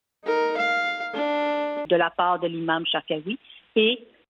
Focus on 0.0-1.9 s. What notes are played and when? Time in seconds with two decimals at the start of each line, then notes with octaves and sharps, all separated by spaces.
0.24 D#4 A#4
0.57 F5
1.14 D4